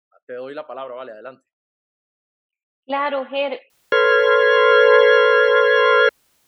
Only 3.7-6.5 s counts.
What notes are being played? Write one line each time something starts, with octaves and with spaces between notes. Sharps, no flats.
A4 B4 C#5 C6 F6 G#6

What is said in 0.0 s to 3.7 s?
te doy la palabra, vale, adelante. Claro, Ger.